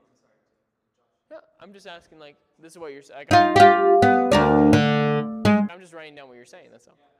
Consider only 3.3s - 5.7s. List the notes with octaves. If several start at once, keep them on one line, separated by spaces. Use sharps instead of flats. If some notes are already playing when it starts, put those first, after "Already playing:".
D#4 F4
F4 G4
B3
D2 A#4 D5
D3
G#3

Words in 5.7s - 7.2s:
I'm just writing down what you're saying. That's all.